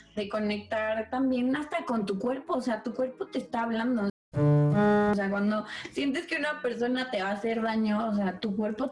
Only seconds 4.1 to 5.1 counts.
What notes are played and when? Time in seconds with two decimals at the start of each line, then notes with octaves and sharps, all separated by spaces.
4.35 D3
4.74 G#3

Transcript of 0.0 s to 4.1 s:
de conectar también hasta con tu cuerpo, o sea, tu cuerpo te está hablando, o